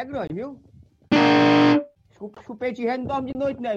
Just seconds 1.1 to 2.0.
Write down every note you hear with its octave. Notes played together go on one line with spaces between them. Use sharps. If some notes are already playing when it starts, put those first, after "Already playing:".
D4 A#4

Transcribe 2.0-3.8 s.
Chupete ré não dorme de noite, né?